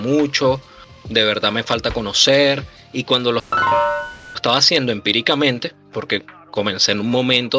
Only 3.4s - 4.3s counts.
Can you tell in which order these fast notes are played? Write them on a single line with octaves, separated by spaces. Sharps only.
E6 F#6 C6 A#5 D5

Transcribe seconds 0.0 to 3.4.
mucho, de verdad me falta conocer. Y cuando lo